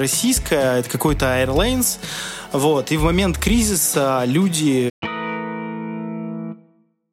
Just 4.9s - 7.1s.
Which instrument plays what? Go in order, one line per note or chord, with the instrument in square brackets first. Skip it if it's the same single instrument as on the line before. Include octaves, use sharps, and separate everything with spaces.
[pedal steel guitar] E3 A3 A#4 B4 D#6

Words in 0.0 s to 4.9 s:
российская, это какой-то Airlines. Вот. И в момент кризиса люди,